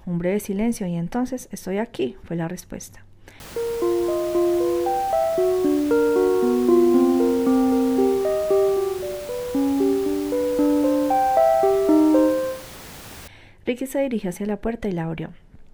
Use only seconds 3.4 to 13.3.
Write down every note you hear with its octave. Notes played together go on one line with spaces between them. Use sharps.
A#4
F4
D#5
F4
B4
G5
E5
F#4
D4
A#4
F#4
B3
F4
C4
A#4
C4
A#4
G4
D#5
G4
F#4
D5
B4
C#4
G4
D4
B4
D4
C5
G5
E5
G4
D#4
C5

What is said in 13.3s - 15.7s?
Ricky se dirigió hacia la puerta y la abrió.